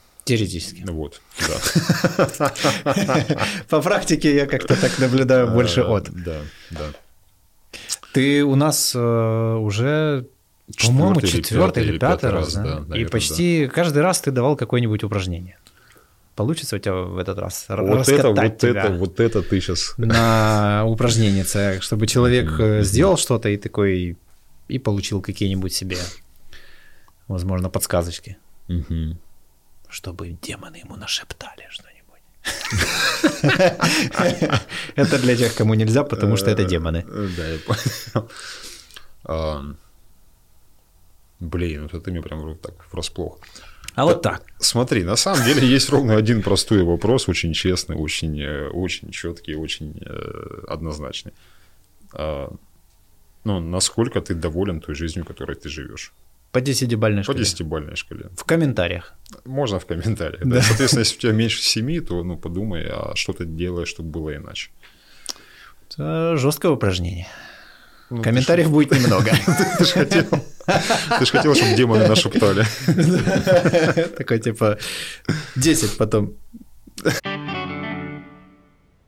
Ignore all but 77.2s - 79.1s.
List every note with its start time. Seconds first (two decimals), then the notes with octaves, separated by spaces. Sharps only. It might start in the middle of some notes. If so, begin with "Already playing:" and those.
77.25 D3 G3 G4
77.47 F#2 G4
77.54 F#3 F#4
77.69 D3
77.83 A3
77.90 F#2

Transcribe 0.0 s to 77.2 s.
Теоретически. Вот, да. По практике я как-то так наблюдаю больше от. Да, да. Ты у нас э, уже по-моему, четвертый или пятый раз, да? И почти каждый раз ты давал какое-нибудь упражнение получится у тебя в этот раз вот это, вот тебя это, вот это ты сейчас на упражнение, чтобы человек э, сделал что-то и такой и получил какие-нибудь себе, возможно, подсказочки, чтобы демоны ему нашептали что-нибудь. Это для тех, кому нельзя, потому что это демоны. Да, я понял. Блин, вот это мне прям так врасплох. А вот так. Смотри, на самом деле есть ровно один простой вопрос, очень честный, очень, э, очень четкий, очень э, однозначный. А, ну, насколько ты доволен той жизнью, которой ты живешь? По 10-бальной шкале. По 10-бальной шкале. В комментариях. Можно в комментариях. Да. Да. Соответственно, если у тебя меньше 7, то ну, подумай, а что ты делаешь, чтобы было иначе. Это жесткое упражнение. Ну, Комментариев будет немного. Ты же хотел, ты же хотел, чтобы демоны нашептали. Такой типа 10 потом